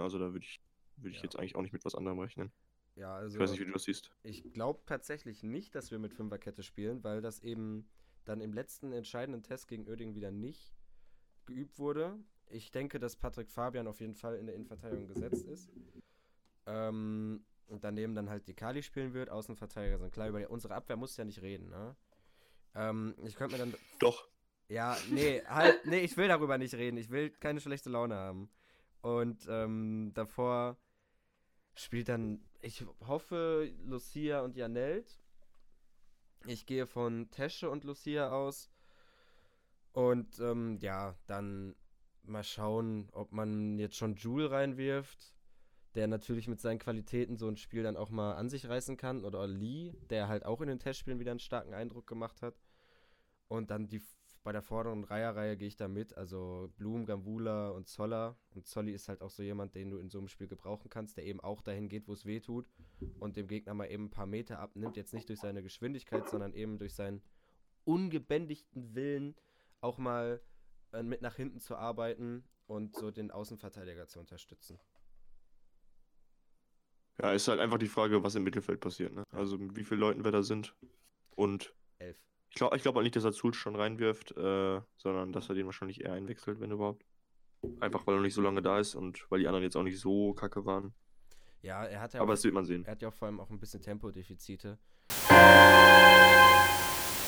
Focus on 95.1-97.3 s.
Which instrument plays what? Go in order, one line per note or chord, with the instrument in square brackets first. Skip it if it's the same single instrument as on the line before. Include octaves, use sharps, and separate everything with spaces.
[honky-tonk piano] F#2 [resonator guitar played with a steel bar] D4 F4 [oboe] C5 [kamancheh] G#5 C6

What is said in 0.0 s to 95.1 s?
Also da würde ich, würd ich Ja. jetzt eigentlich auch nicht mit was anderem rechnen. Ja, also Ich weiß nicht, wie du das siehst. ich glaube tatsächlich nicht, dass wir mit Fünferkette spielen, weil das eben dann im letzten entscheidenden Test gegen Oerding wieder nicht geübt wurde. Ich denke, dass Patrick Fabian auf jeden Fall in der Innenverteidigung gesetzt ist. Ähm, und daneben dann halt die Kali spielen wird, Außenverteidiger sind klar. Über die, unsere Abwehr muss ja nicht reden, ne? Ähm, ich könnte mir dann Doch. Ja, nee, halt, nee, ich will darüber nicht reden. Ich will keine schlechte Laune haben. Und ähm, davor spielt dann, ich hoffe, Lucia und Janelt. Ich gehe von Tesche und Lucia aus. Und ähm, ja, dann mal schauen, ob man jetzt schon Jule reinwirft, der natürlich mit seinen Qualitäten so ein Spiel dann auch mal an sich reißen kann. Oder Lee, der halt auch in den Testspielen wieder einen starken Eindruck gemacht hat. Und dann die bei der vorderen Dreierreihe gehe ich da mit. Also Blum, Gambula und Zoller. Und Zolli ist halt auch so jemand, den du in so einem Spiel gebrauchen kannst, der eben auch dahin geht, wo es weh tut und dem Gegner mal eben ein paar Meter abnimmt. Jetzt nicht durch seine Geschwindigkeit, sondern eben durch seinen ungebändigten Willen auch mal äh, mit nach hinten zu arbeiten und so den Außenverteidiger zu unterstützen. Ja, ist halt einfach die Frage, was im Mittelfeld passiert, ne? Also mit wie vielen Leuten wir da sind. Und Elf. Ich glaube ich glaub auch nicht, dass er Schulz schon reinwirft, äh, sondern dass er den wahrscheinlich eher einwechselt, wenn überhaupt. Einfach weil er noch nicht so lange da ist und weil die anderen jetzt auch nicht so kacke waren. Ja, er hat ja Aber auch das wird man sehen. Er hat ja vor allem auch ein bisschen Tempodefizite.